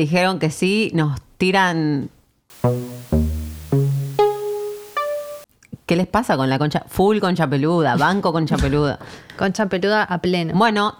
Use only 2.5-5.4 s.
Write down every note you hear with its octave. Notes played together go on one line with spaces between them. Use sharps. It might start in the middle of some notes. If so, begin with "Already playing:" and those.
B2
D#2
C#3
G#4
D5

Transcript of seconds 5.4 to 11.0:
¿Qué les pasa con la concha? Full concha peluda, banco concha peluda. Concha peluda a pleno. Bueno,